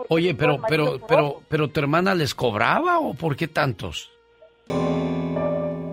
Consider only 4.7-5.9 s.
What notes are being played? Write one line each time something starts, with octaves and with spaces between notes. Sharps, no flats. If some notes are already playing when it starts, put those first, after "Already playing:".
Already playing: E2 B2 A3 C4 D5
D5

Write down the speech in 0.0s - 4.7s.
Oye, pero, pero, pero, pero, ¿tu hermana les cobraba o por qué tantos?